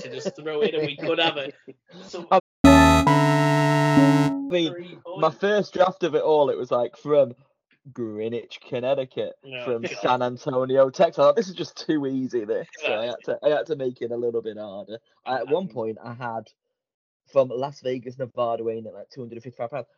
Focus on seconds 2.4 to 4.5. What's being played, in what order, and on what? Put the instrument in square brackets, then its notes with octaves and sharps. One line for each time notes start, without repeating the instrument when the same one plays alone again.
[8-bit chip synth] D#2 E5 D#6 [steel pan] C#4 [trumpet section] A5
[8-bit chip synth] D3 [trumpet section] E5 A#5 [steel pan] B5
[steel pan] C#4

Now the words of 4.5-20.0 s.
mean, My first draft of it all, it was like from Greenwich, Connecticut, Oh, from God. San Antonio, Texas. I thought, This is just too easy. This, so I had to, I had to make it a little bit harder. At one point, I had from Las Vegas, Nevada, weighing at like 255 pounds.